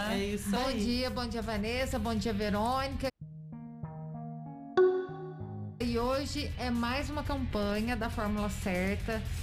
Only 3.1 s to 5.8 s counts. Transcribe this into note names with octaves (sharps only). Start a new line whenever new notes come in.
D#3
A#3
D#3
A#3
C#4
C#4 F#4
D#3
G#2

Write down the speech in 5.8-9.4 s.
E hoje é mais uma campanha da Fórmula Certa.